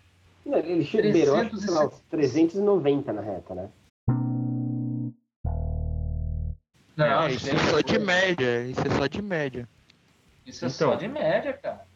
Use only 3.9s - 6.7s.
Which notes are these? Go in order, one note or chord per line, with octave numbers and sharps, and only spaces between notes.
B2 A#3 C4 D4
D#1